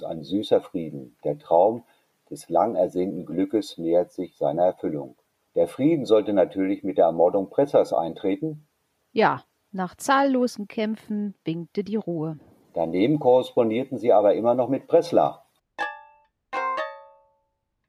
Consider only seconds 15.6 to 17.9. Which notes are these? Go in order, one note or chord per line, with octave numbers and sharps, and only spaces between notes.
D5 G#5 A5
C4 F#4 A#4 C5
C#5 D#5 A5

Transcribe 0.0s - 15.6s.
ein süßer Frieden. Der Traum des lang ersehnten Glückes nähert sich seiner Erfüllung. Der Frieden sollte natürlich mit der Ermordung Pressers eintreten. Ja, nach zahllosen Kämpfen winkte die Ruhe. Daneben korrespondierten sie aber immer noch mit Pressler.